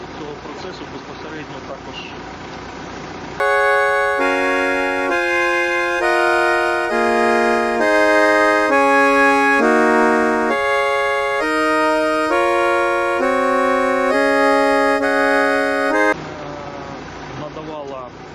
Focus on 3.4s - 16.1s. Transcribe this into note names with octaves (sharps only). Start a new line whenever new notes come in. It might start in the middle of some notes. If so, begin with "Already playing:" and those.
Already playing: G#4 C#5 F#5
C#4 F#4 A#4 F5 G#5
F4 C5 F5 G#5
F4 A#4 D#5 F#5
A#3 F4 G#4 D#5
D#4 G#4 C5 D#5
C#4 G#4 C#5 G#5
A#3 D#4 F#4
G#4 C#5 F5
D#4 A#4 D#5
F4 A#4 C#5
C4 F#4 C#5
C#4 G#4 D#5
C#4 G#4 D#5 F#5
D#4 G#4 C5